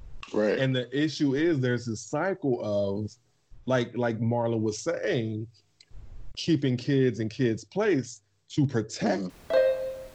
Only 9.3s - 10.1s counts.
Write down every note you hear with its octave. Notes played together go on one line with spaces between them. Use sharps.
C5 D#5 E5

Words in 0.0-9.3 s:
Right. And the issue is there's this cycle of like like Marla was saying, keeping kids in kids' place to protect Mm.